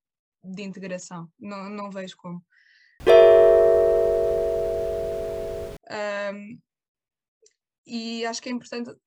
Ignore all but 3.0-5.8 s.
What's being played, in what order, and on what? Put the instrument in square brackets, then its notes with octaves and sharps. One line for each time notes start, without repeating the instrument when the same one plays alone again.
[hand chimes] F#4 G#4 A#4 C#5 E5